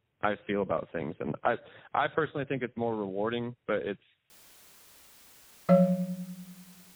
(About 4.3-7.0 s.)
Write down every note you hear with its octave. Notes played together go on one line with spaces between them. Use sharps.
F3 F#3 C#5